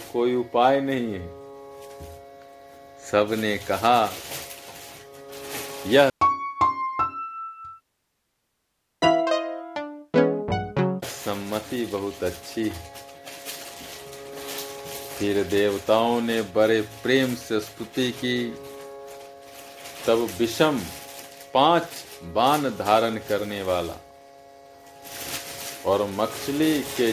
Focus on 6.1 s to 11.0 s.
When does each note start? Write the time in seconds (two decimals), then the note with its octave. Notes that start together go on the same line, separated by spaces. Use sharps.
6.21 C#6
6.61 C6
6.99 E6
9.02 E3 E4 F5 B5 B6 F7
9.27 C5 D#5
9.76 D4
10.14 E3 G#3 B3 C#4
10.48 A#1 G2 F#5
10.77 C#3 F#3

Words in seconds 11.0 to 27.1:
सम्मति बहुत अच्छी फिर देवताओं ने बड़े प्रेम से स्तुति की। तब विषम पाँच बाण धारण करने वाला और मछली के